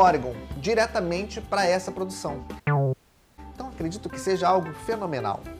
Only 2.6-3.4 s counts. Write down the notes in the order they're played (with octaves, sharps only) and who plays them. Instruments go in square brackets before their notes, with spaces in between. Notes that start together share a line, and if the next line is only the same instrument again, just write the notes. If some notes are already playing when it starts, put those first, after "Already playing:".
[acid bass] D3
C#3
C3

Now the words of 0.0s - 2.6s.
Oregon, diretamente para essa produção.